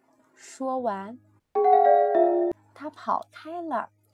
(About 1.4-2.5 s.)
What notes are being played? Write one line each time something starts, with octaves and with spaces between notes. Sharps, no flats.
G#4 G5
F#5
F5 G5
D5 F5
F4 E5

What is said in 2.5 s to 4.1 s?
她跑开了。